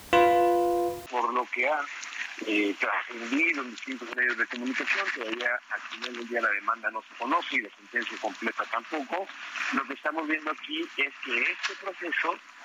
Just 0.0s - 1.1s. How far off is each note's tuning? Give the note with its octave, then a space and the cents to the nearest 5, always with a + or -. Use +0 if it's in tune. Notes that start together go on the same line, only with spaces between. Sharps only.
F4 +0 B4 +0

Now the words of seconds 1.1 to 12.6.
por lo que ha eh, trascendido en distintos medios de comunicación, todavía al final del día la demanda no se conoce y la sentencia completa tampoco. Lo que estamos viendo aquí es que este proceso